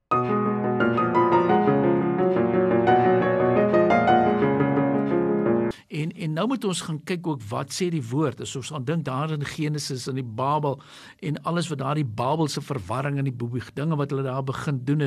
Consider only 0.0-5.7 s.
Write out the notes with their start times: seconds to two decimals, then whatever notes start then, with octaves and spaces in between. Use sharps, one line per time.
0.11 B2 D#6
0.29 G#3
0.46 G#3
0.64 B2
0.80 A#2 F6
0.97 F3 D#6
1.15 F3 B5
1.32 F3 A#5
1.49 G#3 F#5
1.67 C#3
1.83 F3
2.01 F3
2.18 F#3
2.36 A#2
2.53 F#3
2.71 A#2
2.87 B2 F#5
3.05 F#3
3.21 F#3 C#5
3.40 B2
3.56 G#3 D#5
3.73 F3 D#5
3.90 A#2 F5
4.07 A#2 F#5
4.26 G#3
4.42 C#3
4.60 C#3
4.77 C#3
4.94 G#3
5.11 F3
5.29 G#3
5.46 A#2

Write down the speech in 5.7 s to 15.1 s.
En en nou moet ons gaan kyk ook wat sê die woord. As ons aan dink daar in Genesis en die Babel en alles wat daardie Babelse verwarring en die boebie dinge wat hulle daar begin doen